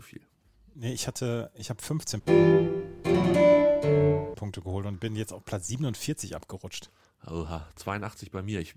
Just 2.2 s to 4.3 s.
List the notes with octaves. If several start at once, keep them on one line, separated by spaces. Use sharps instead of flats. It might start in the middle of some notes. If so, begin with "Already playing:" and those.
G2 E3 F4 G4
E2 B2 F#3 F4 G4
E4 F#4
D#4 F4
D4 E4
F#2 D3 F#3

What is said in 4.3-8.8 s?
Punkte geholt und bin jetzt auf Platz 47 abgerutscht. Oha, 82 bei mir. Ich,